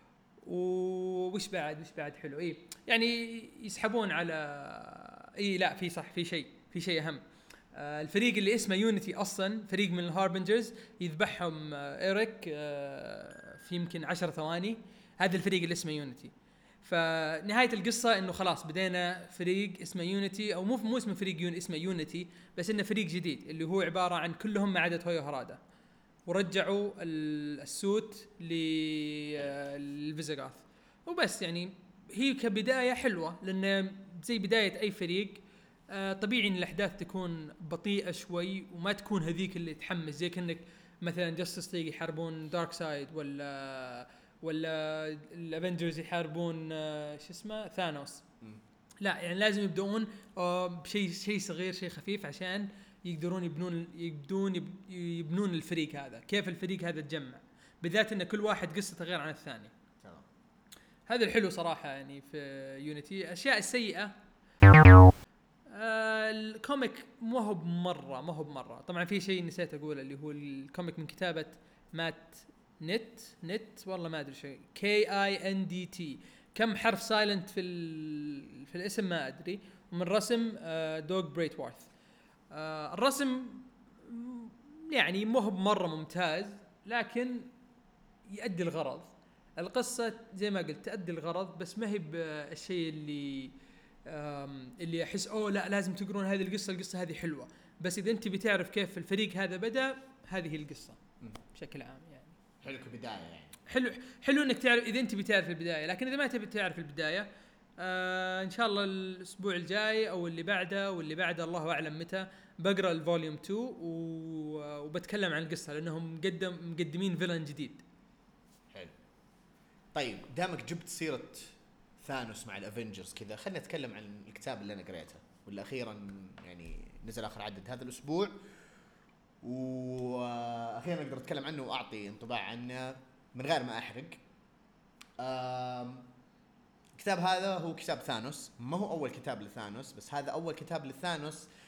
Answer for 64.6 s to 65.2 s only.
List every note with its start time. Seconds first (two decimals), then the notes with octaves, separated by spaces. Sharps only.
64.63 G2
64.74 D#3
64.85 F#2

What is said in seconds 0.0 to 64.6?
وش بعد وش بعد حلو. اي يعني يسحبون على اي لا في صح في شيء في شيء أهم. آه الفريق اللي اسمه Unity أصلا فريق من ال Harbingers يذبحهم آه إيريك آه في يمكن عشر ثواني. هذا الفريق اللي اسمه Unity فنهاية القصة إنه خلاص بدينا فريق اسمه Unity أو مو مو اسمه فريق يون اسمه Unity بس إنه فريق جديد اللي هو عبارة عن كلهم ما عدا تويو هرادا ورجعوا ال- ال suit لل Visigoth. وبس يعني هي كبداية حلوة لأن زي بداية أي فريق آه، طبيعي إن الأحداث تكون بطيئة شوي وما تكون هذيك اللي تحمس. زي كأنك مثلا Justice League يحاربون Darkseid ولا ولا ال Avengers يحاربون آه، شو اسمه؟ ثانوس. لا يعني لازم يبدؤون آه، بشيء شيء صغير شيء خفيف عشان يقدرون يبنون يبدون يب- يبنون الفريق هذا كيف الفريق هذا تجمع. بالذات إن كل واحد قصته غير عن الثاني. تمام. هذا الحلو صراحة يعني في Unity الاشياء السيئه